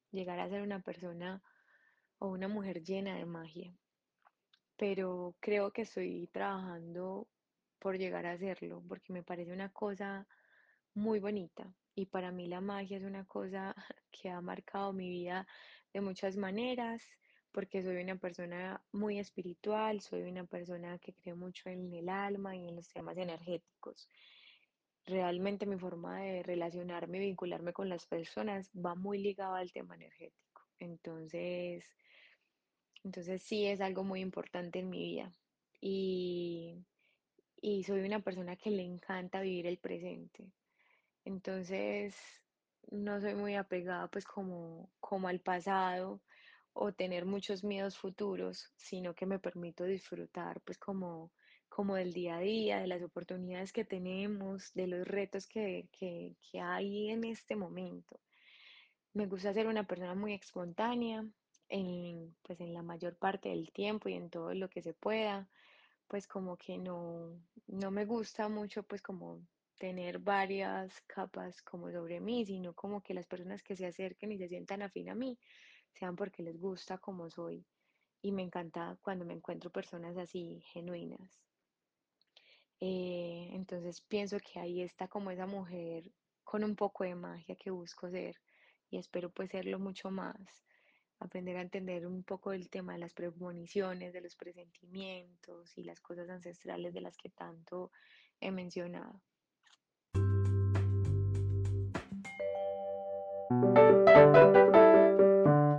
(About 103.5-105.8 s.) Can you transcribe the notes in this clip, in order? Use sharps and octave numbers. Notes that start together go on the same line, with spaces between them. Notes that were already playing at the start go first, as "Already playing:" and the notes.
Already playing: B2
G3
A4 D5
G3
E5
D3 A4 D5
B4 E5
G3
G4 B4
G3
E4 A4
G3
G3
D3